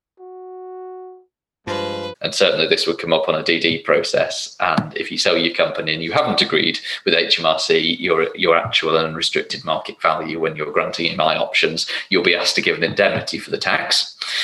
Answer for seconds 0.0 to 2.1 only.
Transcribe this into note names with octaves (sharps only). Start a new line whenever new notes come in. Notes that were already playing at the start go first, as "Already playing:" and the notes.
F#4
G2 F3 G#3 B4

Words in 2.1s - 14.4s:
And certainly, this would come up on a DD process. And if you sell your company and you haven't agreed with HMRC your your actual unrestricted market value when you're granting EMI options, you'll be asked to give an indemnity for the tax,